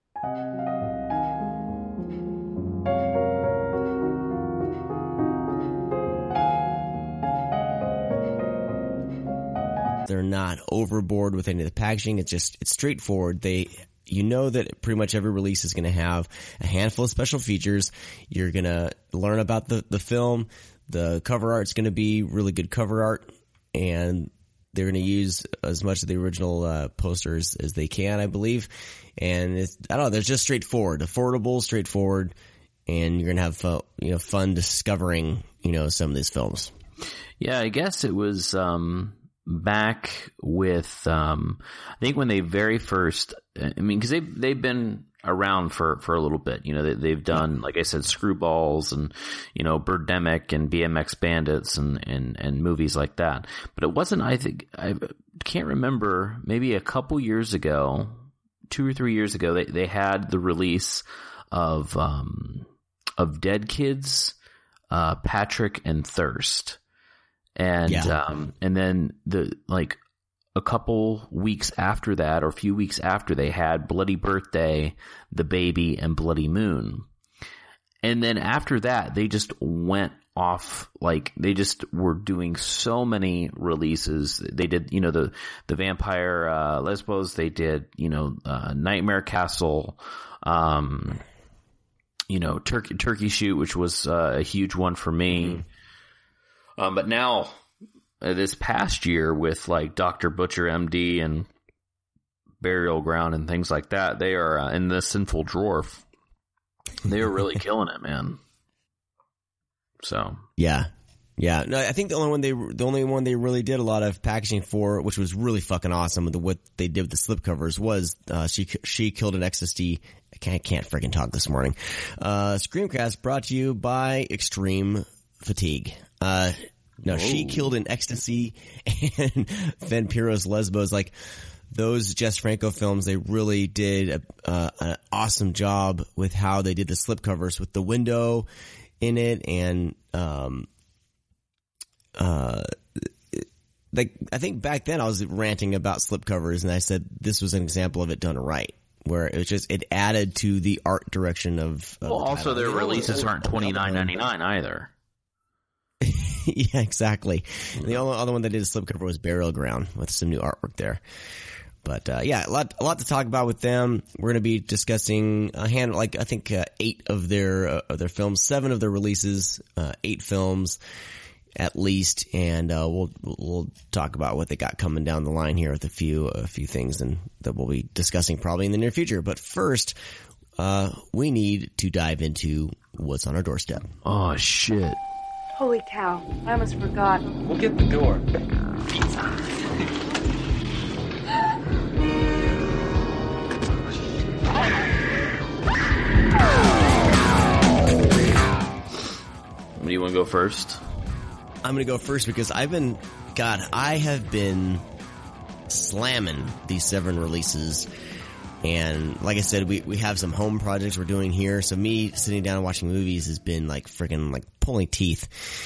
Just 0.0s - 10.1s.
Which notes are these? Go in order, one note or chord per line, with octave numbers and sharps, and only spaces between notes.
G#5
C3 D#5 F#5
F#3
F5
D#5 F#5
C2
D#3 F5 G#5
G#3
D#2
F3
G#3
F#2
C3 C#5 F5
F#3 A#4 C#5
C2 A#4 C#5
C3 F#4 A#4
D#3 D#4 F#4
F2 F4
C3 D#4 F#4
D#3 F4 G#4
C2 D#4 F#4
C#3 F4 G#4
F#3
G#4 C5
D#2
F#5
D#3 F5 G#5
F#3
D#2
C#3 F5 G#5
G#3 D#5 F#5
C#2 C5 D#5
A#2 A#4 C#5
F#3 C5 D#5
C2 C5 D#5
C#3
G#3 C#5 F5
D#2 D#5 F#5
G#5
A#2 D#5 F#5